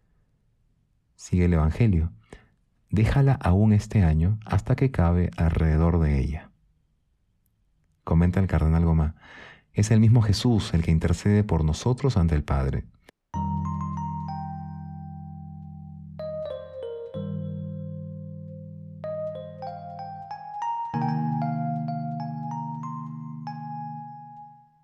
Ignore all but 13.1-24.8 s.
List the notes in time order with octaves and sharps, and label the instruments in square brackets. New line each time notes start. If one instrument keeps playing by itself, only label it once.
[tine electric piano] F2 D#3 G3 A#5
C6
C6
A#5
G5
D#5
D5
C5
A#4
G2 D#3 G3 C5
D#5
C5
G5
F5
G5
G#5
A#5
C3 D#3 A#3 G#5
G5
G#5
F5
F5
G#5
A#5
C6
G#5